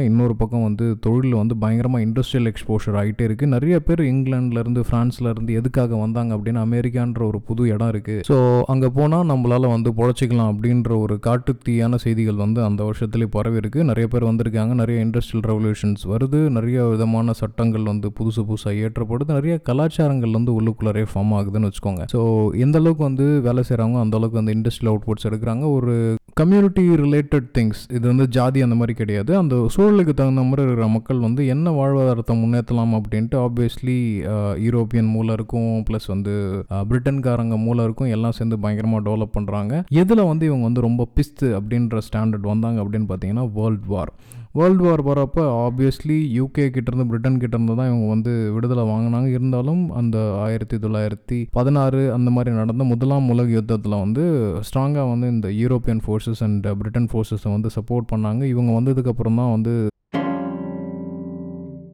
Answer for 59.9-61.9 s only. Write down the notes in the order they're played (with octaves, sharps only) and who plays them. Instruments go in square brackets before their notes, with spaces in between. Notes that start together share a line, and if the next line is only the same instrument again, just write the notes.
[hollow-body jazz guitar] F2 D3 G3 C#4 F5 C6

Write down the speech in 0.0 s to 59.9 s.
இன்னொரு பக்கம் வந்து தொழிலில் வந்து பயங்கரமாக இண்டஸ்ட்ரியல் எக்ஸ்போஷர் ஆகிட்டே இருக்குது நிறைய பேர் இங்கிலாந்துலேருந்து ஃப்ரான்ஸ்லேருந்து எதுக்காக வந்தாங்க அப்படின்னு அமெரிக்கான்ற ஒரு புது இடம் இருக்குது ஸோ அங்கே போனால் நம்மளால் வந்து பொழைச்சிக்கலாம் அப்படின்ற ஒரு காட்டுத்தீயான செய்திகள் வந்து அந்த வருஷத்துலேயே பரவி இருக்குது நிறைய பேர் வந்திருக்காங்க. நிறைய இண்டஸ்ட்ரியல் ரெவல்யூஷன்ஸ் வருது. நிறைய விதமான சட்டங்கள் வந்து புதுசு புதுசாக ஏற்றப்படுது நிறைய கலாச்சாரங்கள் வந்து உள்ளுக்குள்ளரே ஃபார்ம் ஆகுதுன்னு வச்சுக்கோங்க. ஸோ எந்த அளவுக்கு வந்து வேலை செய்கிறாங்க அந்த அளவுக்கு வந்து இண்டஸ்ட்ரியல் அவுட்புட்ஸ் எடுக்கிறாங்க. ஒரு கம்யூனிட்டி ரிலேட்டட் திங்ஸ் இது வந்து ஜாதி அந்த மாதிரி கிடையாது. அந்த சூழலுக்கு தகுந்த மாதிரி இருக்கிற மக்கள் வந்து என்ன வாழ்வாதாரத்தை முன்னேற்றலாம் அப்படின்ட்டு ஆப்வியஸ்லி யூரோப்பியன் மூலம் இருக்கும் ப்ளஸ் வந்து பிரிட்டன்காரங்க மூலம் இருக்கும் எல்லாம் சேர்ந்து பயங்கரமாக டெவலப் பண்ணுறாங்க எதில் வந்து இவங்க வந்து ரொம்ப பிஸ்து அப்படின்ற ஸ்டாண்டர்ட் வந்தாங்க அப்படின்னு பார்த்தீங்கன்னா வேர்ல்ட் வார் வேர்ல்டு வார் வரப்போ ஆப்வியஸ்லி யூகே கிட்டேருந்து பிரிட்டன் கிட்டேருந்து தான் இவங்க வந்து விடுதலை வாங்கினாங்க. இருந்தாலும் அந்த ஆயிரத்தி தொள்ளாயிரத்தி பதினாறு அந்த மாதிரி நடந்த முதலாம் உலக யுத்தத்தில் வந்து ஸ்ட்ராங்காக வந்து இந்த யூரோப்பியன் ஃபோர்ஸஸ் அண்ட் பிரிட்டன் ஃபோர்ஸஸை வந்து சப்போர்ட் பண்ணாங்க. இவங்க வந்ததுக்கப்புறம் தான் வந்து